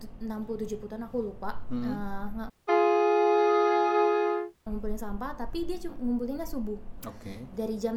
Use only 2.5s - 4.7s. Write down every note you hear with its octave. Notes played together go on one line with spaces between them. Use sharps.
F4 G#4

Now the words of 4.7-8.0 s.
ngumpulin sampah, tapi dia cuma ngumpulinnya subuh Oke. dari jam